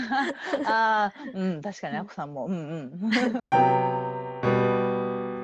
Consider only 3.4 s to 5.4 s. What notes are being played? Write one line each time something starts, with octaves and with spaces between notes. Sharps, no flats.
C3 F#3 B3 G5
B2 G3 B3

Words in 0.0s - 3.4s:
ああ、うん、確かに、あこさんも。うんうん。